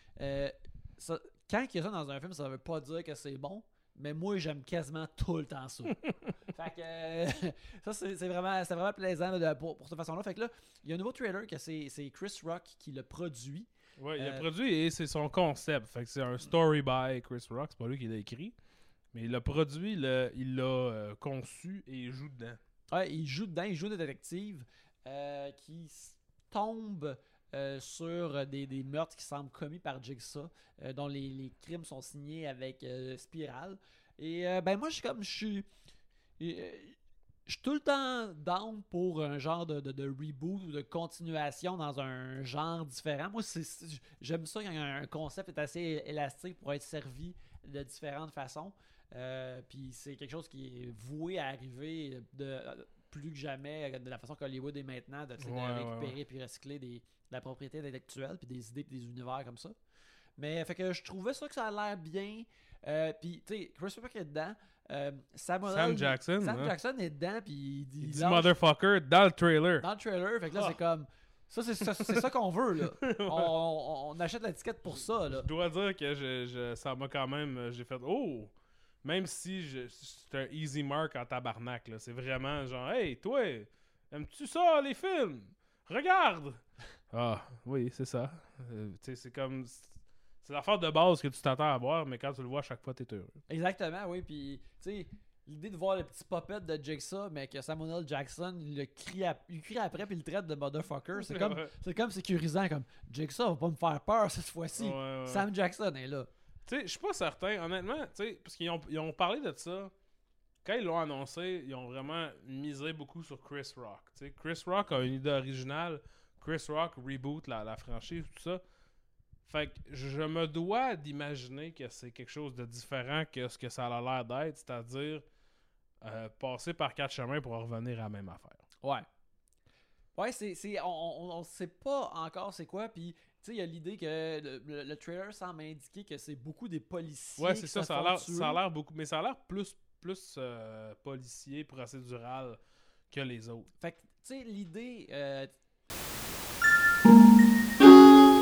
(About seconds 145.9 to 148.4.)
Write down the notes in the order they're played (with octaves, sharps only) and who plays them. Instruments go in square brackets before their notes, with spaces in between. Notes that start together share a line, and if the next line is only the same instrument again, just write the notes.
[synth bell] F6 A6
G#3 A#3
A#6
[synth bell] C#4 F#4 [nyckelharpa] G#4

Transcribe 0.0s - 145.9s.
euh, ça- Quand il y a ça dans un film, ça veut pas dire que c'est bon, mais moi, j'aime quasiment tout le temps ça. fait que euh, ça, c'est vraiment, vraiment plaisant de- pour, pour cette façon-là. Fait que là, il y a un nouveau trailer que c'est Chris Rock qui le produit. Ouais, il a Euh, produit et c'est son concept. Fait que c'est un story by Chris Rock, c'est pas lui qui l'a écrit. Mais il l'a produit, il l'a euh, conçu et il joue dedans. Ouais, il joue dedans, il joue des détectives euh, qui tombent euh, sur des, des meurtres qui semblent commis par Jigsaw, euh, dont les, les crimes sont signés avec euh, Spiral. Et euh, ben moi, je suis comme, je suis. euh, Je suis tout le temps down pour un genre de, de- reboot ou de continuation dans un genre différent. Moi, j'aime ça quand un concept est assez élastique pour être servi de différentes façons. Euh, Puis c'est quelque chose qui est voué à arriver de, plus que jamais, de la façon qu'Hollywood est maintenant, de, de Ouais, ouais, récupérer puis recycler des, de la propriété intellectuelle, puis des idées, puis des univers comme ça. Mais fait que je trouvais ça que ça a l'air bien. Euh, puis, tu sais, Chris Rock est dedans. Euh, Samuel Sam L- Jackson, Sam hein. Jackson est dedans, puis il, Il dit lâche motherfucker dans le trailer. dans le trailer. Fait que là, Ah. c'est comme. Ça, c'est ça, c'est ça qu'on veut, là. On, on- on achète l'étiquette pour ça, là. Je dois dire que je, je- ça m'a quand même. euh, J'ai fait Oh! Même si je- c'est un easy mark en tabarnak, là. C'est vraiment genre Hey, toi, aimes-tu ça, les films? Regarde! Ah, oui, c'est ça. Euh, tu sais, c'est comme. C'est l'affaire de base que tu t'attends à voir, mais quand tu le vois à chaque fois, t'es heureux. Exactement, oui. Puis, tu sais, l'idée de voir le petit puppet de Jigsaw, mais que Samuel L. Jackson il le crie, ap- il crie après puis il le traite de motherfucker, c'est comme, Ouais. c'est comme sécurisant. Comme Jigsaw va pas me faire peur cette fois-ci. Ouais, ouais. Sam Jackson est là. Tu sais, je suis pas certain, honnêtement, tu sais, parce qu'ils ont, ils ont parlé de ça. Quand ils l'ont annoncé, ils ont vraiment misé beaucoup sur Chris Rock. Chris Rock a une idée originale. Chris Rock reboot la, la franchise, tout ça. Fait que je me dois d'imaginer que c'est quelque chose de différent que ce que ça a l'air d'être, c'est-à-dire euh, passer par quatre chemins pour en revenir à la même affaire. Ouais. Ouais, c'est. on, on, sait pas encore c'est quoi. Puis, sais, il y a l'idée que le, le- le trailer semble indiquer que c'est beaucoup des policiers. Ouais, c'est ça, ça a l'air- tuer. ça a l'air beaucoup, mais ça a l'air plus, plus euh, policier, procédural que les autres. Fait que, tu sais, l'idée, euh,